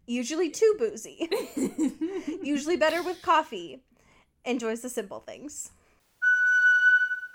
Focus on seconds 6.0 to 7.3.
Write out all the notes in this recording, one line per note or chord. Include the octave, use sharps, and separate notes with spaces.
F#6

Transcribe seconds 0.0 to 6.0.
Usually too boozy. Usually better with coffee. Enjoys the simple things.